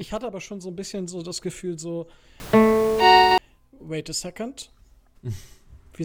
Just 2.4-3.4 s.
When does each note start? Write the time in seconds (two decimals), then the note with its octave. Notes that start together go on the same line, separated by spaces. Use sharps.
2.53 A3
3.00 F#4 A#5